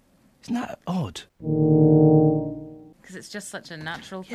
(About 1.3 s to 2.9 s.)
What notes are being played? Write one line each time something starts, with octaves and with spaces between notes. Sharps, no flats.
A#1 D3 D#3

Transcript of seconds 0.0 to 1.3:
Isn't that odd?